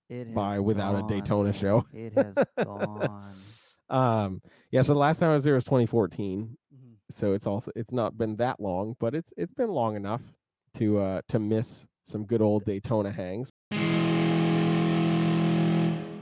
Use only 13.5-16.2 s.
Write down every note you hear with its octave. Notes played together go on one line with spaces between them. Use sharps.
E3 G#3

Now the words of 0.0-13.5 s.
It has by without a Daytona show. It has gone. Um, yeah, so the last time I was there was 2014. So it's also it's not been that long, but it's it's been long enough to uh to miss some good old Daytona hangs.